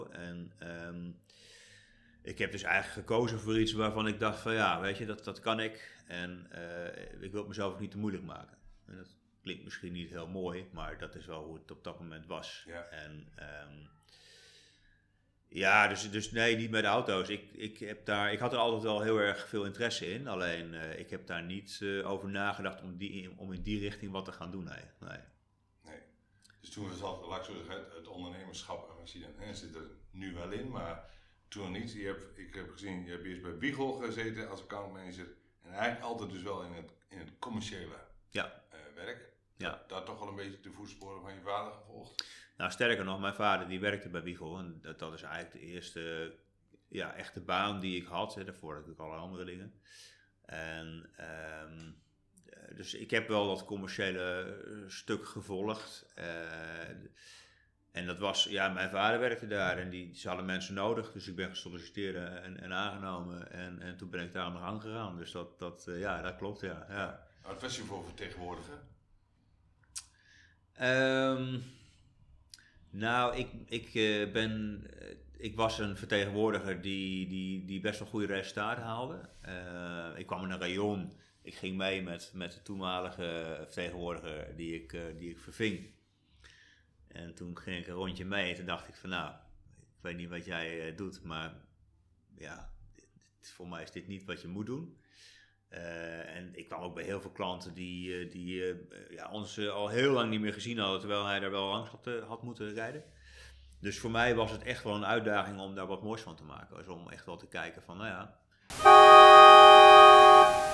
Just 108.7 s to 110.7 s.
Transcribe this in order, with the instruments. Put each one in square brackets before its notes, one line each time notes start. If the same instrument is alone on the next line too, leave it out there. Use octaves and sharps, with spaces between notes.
[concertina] F#4 G#4 G5 [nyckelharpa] D#5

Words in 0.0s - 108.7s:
En ehm, ik heb dus eigenlijk gekozen voor iets waarvan ik dacht van ja, weet je, dat, dat kan ik. En eh, ik wil het mezelf ook niet te moeilijk maken. En dat klinkt misschien niet heel mooi, maar dat is wel hoe het op dat moment was. Ja. En ehm, ja, dus, dus nee, niet met auto's. Ik, ik, heb daar, ik had er altijd wel heel erg veel interesse in. Alleen eh, ik heb daar niet eh, over nagedacht om, die, om in die richting wat te gaan doen. Nee, nee. Nee. Dus toen was het, laat ik zo zeggen, het, het ondernemerschap, en hè, zit er nu wel in, maar toen niet. Je hebt, ik heb gezien, je hebt eerst bij Wiegel gezeten als accountmanager en eigenlijk altijd dus wel in het, in het commerciële Ja, eh, werk. Ja. Daar toch wel een beetje de voetsporen van je vader gevolgd. Nou, sterker nog, mijn vader die werkte bij Wiegel. En dat, dat is eigenlijk de eerste ja, echte baan die ik had. Hè. Daarvoor had ik ook allerlei andere dingen. En, ehm, eh, dus ik heb wel dat commerciële eh, stuk gevolgd. Eh, en dat was, ja, mijn vader werkte daar en die, ze hadden mensen nodig. Dus ik ben gesolliciteerd en, en aangenomen. En, en toen ben ik daar aan de gang gegaan. Dus dat, dat, ja, dat klopt, ja. ja. Wat was je voor vertegenwoordiger? Ehm, nou, ik, ik, eh, ben, eh, ik was een vertegenwoordiger die, die, die best wel goede resultaten haalde. Eh, ik kwam in een rayon. Ik ging mee met, met de toenmalige vertegenwoordiger die ik, die ik verving. En toen ging ik een rondje mee en toen dacht ik van nou, ik weet niet wat jij doet, maar ja, voor mij is dit niet wat je moet doen. Eh, en ik kwam ook bij heel veel klanten die, eh, die eh, ja, ons al heel lang niet meer gezien hadden, terwijl hij daar wel langs had, had moeten rijden. Dus voor mij was het echt wel een uitdaging om daar wat moois van te maken. Dus om echt wel te kijken van, nou ja,